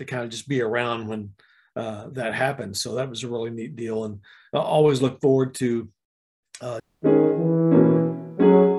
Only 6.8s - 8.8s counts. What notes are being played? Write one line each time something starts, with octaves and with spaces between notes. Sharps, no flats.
D#3 G#3 C#4 G#4
E3
B2 A#3 C#4
F#3 G#3 C#4 G#4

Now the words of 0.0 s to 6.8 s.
kind of just be around when uh, that happened. So that was a really neat deal, and I always look forward to uh,